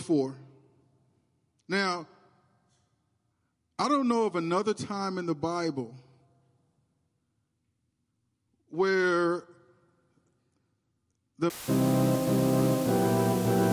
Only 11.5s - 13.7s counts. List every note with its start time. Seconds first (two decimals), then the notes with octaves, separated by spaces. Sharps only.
11.68 C3 E3 G3 C4 D#4
12.27 C3 E3 G3 C4 D#4
12.86 A#2 F#3 B3 E4 G4
13.45 A#2 F#3 B3 E4 G4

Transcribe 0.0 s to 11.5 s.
4. Now, I don't know of another time in the Bible where the